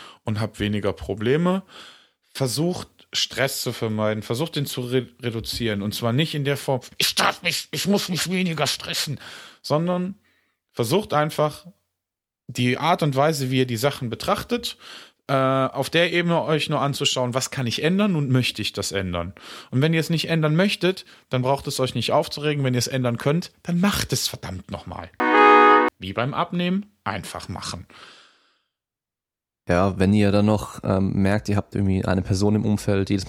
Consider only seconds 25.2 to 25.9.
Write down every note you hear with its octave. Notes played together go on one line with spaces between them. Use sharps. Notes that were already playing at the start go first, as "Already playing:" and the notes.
Already playing: B3 D#4 F#4
G#4